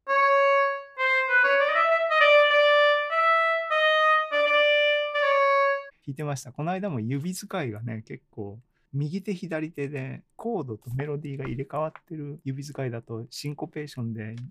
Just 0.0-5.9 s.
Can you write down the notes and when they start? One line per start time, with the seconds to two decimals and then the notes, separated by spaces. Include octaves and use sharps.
0.09 C#5
0.98 C5
1.29 B4
1.44 C#5
1.60 D5
1.69 D#5
1.75 E5
1.90 E5
2.10 D#5
2.21 D5
2.51 D5
3.11 E5
3.71 D#5
4.32 D5
4.47 D5
5.14 D5
5.23 C#5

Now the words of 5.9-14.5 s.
いてました。この間も指使いがね、結構右手左手でコードとメロディーが入れ替わってる指使いだとシンコペーションで